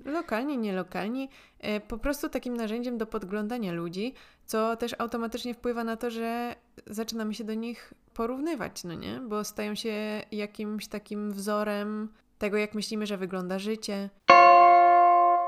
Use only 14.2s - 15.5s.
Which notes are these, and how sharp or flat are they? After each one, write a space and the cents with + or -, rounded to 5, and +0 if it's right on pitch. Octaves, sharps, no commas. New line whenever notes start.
F4 +5 C#5 -20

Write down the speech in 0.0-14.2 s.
Lokalni, nielokalni. E, po prostu takim narzędziem do podglądania ludzi, co też automatycznie wpływa na to, że zaczynamy się do nich porównywać, no nie? Bo stają się jakimś takim wzorem tego, jak myślimy, że wygląda życie.